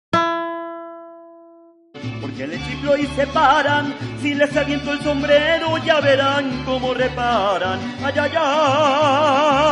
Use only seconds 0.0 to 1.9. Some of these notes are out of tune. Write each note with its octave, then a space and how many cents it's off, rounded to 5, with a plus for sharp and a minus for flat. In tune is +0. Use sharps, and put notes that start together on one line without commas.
E4 +30